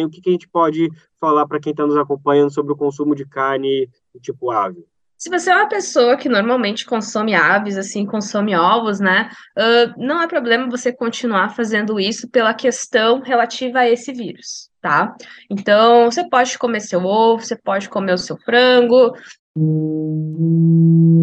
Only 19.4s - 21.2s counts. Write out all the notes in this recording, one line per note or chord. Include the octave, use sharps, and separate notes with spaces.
D#3
E3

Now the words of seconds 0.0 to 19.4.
O que, que a gente pode falar para quem está nos acompanhando sobre o consumo de carne tipo ave? Se você é uma pessoa que normalmente consome aves, assim, consome ovos, né? Uh, não é problema você continuar fazendo isso pela questão relativa a esse vírus, tá? Então, você pode comer seu ovo, você pode comer o seu frango,